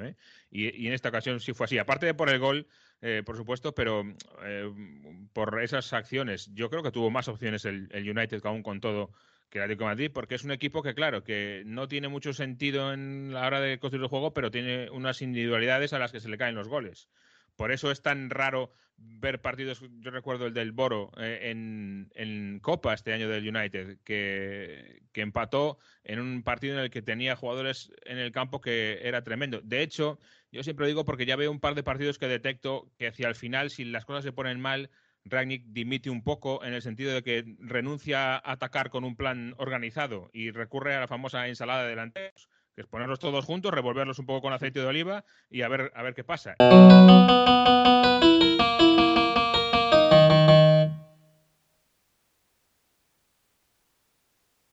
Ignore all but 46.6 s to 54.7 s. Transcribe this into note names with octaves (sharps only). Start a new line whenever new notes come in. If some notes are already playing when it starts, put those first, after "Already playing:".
Already playing: B2
F#3
B4
B3
B3
B3
B3
B3
B4
E4
A#4
A#3
E4
A#3
A#3
A#3
A#4
A#3
D#4
D#3
D#3
D#3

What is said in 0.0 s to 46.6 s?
¿eh? Y, en esta ocasión sí fue así. Aparte de por el gol, eh, por supuesto, pero eh, por esas acciones, yo creo que tuvo más opciones el, el United aún con todo que el Atlético Madrid, porque es un equipo que, claro, que no tiene mucho sentido en la hora de construir el juego, pero tiene unas individualidades a las que se le caen los goles. Por eso es tan raro ver partidos, yo recuerdo el del Boro eh, en, Copa este año del United, que, que, empató en un partido en el que tenía jugadores en el campo que era tremendo. De hecho, yo siempre digo porque ya veo un par de partidos que detecto que hacia el final, si las cosas se ponen mal, Ragnick dimite un poco en el sentido de que renuncia a atacar con un plan organizado y recurre a la famosa ensalada de delanteros, que es ponerlos todos juntos, revolverlos un poco con aceite de oliva y a ver, a ver qué pasa.